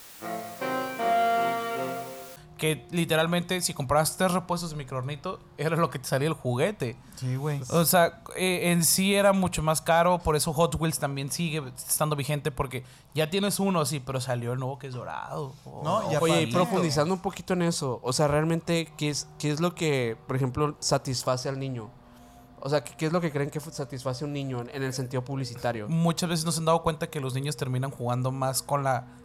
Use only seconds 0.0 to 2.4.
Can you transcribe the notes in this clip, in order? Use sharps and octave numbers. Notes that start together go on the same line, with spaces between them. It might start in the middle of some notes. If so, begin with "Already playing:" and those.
A2 F3
C3 D#3 F#3 C4
A2 F#3 A#3
C3 F3
C3 F3